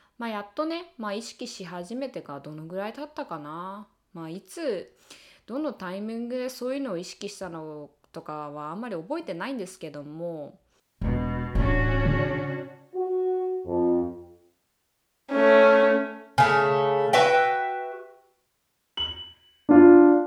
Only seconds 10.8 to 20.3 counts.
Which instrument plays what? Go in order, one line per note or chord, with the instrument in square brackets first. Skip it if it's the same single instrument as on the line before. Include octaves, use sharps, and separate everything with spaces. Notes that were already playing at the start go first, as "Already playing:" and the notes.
[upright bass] E1 [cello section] B2
[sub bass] D1 [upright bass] A1 [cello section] C#4 D4 F#4
[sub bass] C#3
[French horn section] F#4
F2
[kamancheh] A3 C#4
[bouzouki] C#3 A3
F#4 B4 E5 G5
[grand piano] F#7
D4 F4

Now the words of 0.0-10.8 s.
まあやっとね、まあ、意識し始めてからどのぐらい経ったかな。まあいつどのタイミングでそういうのを意識したのとかはあんまり覚えてないんですけども、